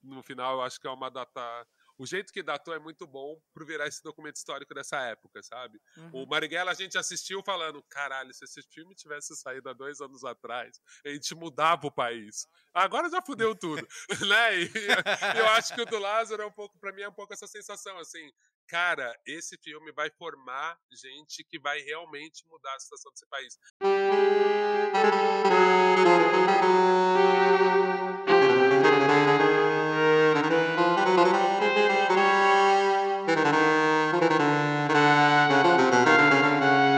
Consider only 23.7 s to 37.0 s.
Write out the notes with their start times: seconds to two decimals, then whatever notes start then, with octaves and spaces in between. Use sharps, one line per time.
23.83 G3 G4
24.11 G#3
24.38 G4
24.94 G3 A4
25.03 G#3
25.11 G3
25.44 G3
25.49 F#3 G#4
25.96 F#3
26.05 F3
26.19 E3
26.32 F#3
26.47 G3
26.61 F#3
27.16 G4
28.27 F3 G4
28.41 C#3
28.48 B2
28.55 C3
28.70 C#3
28.83 D#3 G#4
28.91 D3
28.99 C#3
29.08 D3
29.27 D3
29.39 D#3
29.94 A#4
30.34 D3
30.42 D#3
30.49 E3 B4
30.77 F3
30.96 G3
31.05 F#3
31.17 F3
31.25 F#3
31.32 G3
31.60 G#3 C5
31.75 G#3
31.88 G3
32.09 F#3
32.16 G3 C#5
33.27 E3
33.35 D#3
33.44 D3
33.52 D#3
34.12 F3
34.21 E3
34.30 D#3
34.39 D3
34.89 D#3
34.94 D3 F#5
35.49 C#3
35.64 F3
35.77 C3
35.91 B2
36.05 D#3 F5
36.18 D3
36.30 C#3
36.42 D3
36.60 C#3 F#5